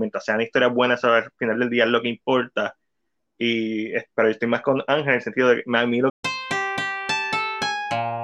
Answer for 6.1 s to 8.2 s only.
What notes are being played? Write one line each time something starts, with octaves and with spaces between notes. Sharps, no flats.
C5
G4
G4
A5
A4
G#5
A#2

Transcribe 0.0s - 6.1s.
Mientras sean historias buenas, al final del día es lo que importa. Y, pero yo estoy más con Ángel en el sentido de que a mí lo